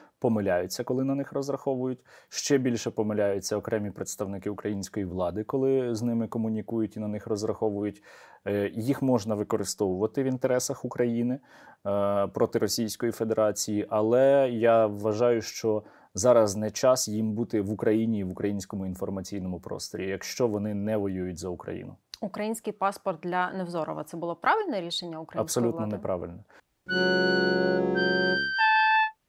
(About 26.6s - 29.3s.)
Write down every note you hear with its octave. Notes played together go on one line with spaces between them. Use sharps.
C#2 F#3 F#6
G6
A5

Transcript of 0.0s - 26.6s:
помиляються, коли на них розраховують. Ще більше помиляються окремі представники української влади, коли з ними комунікують і на них розраховують. Е, їх можна використовувати в інтересах України е, проти Російської Федерації, але я вважаю, що зараз не час їм бути в Україні і в українському інформаційному просторі, якщо вони не воюють за Україну. Український паспорт для Невзорова це було правильне рішення української Абсолютно влади? неправильно.